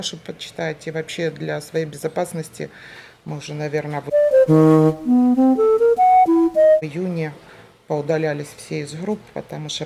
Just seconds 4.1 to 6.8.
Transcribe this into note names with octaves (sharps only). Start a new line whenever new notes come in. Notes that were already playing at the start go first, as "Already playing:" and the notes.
D5
C5
D#3
B3
C4
A4
A#4
F#5
E4
D#5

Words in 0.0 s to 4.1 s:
чтобы почитать. И вообще для своей безопасности мы уже, наверное, в